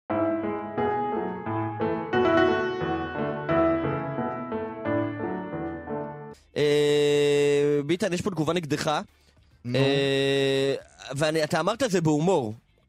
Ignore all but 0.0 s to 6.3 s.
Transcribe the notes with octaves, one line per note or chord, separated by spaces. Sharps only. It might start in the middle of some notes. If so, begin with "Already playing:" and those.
G#2 E4
G#3
B2 G#4
F#3 A3
A2
E3 A3
B2 F#4
E4
F#4
A3
E2
D3 A3
E2 E4
C#3 E3 A3
B2
A3
A2 D4
F#3 A3
E2
D3 A3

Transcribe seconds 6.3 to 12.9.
אה, ביטן, יש פה תגובה נגדך, נו. אה, ואתה אמרת את זה בהומור,